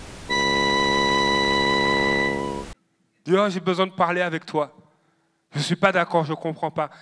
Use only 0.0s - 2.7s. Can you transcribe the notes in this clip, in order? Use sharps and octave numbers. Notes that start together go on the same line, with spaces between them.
C#2 B5 B6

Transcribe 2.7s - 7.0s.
Dieu, oh, j'ai besoin de parler avec toi. Je ne suis pas d'accord, je ne comprends pas.